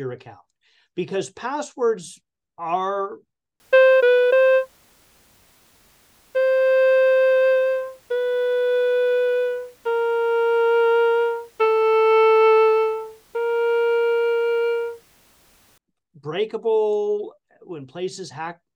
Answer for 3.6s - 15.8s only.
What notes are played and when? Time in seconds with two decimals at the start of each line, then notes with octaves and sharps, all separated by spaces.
3.73 C5
4.03 B4
4.32 C5
6.36 C5
8.11 B4
9.86 A#4
11.61 A4
13.35 A#4